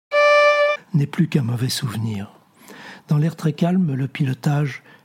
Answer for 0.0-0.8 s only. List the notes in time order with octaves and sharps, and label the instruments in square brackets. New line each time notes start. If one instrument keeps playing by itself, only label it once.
[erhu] D5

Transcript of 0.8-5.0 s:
n'est plus qu'un mauvais souvenir. Dans l'air très calme, le pilotage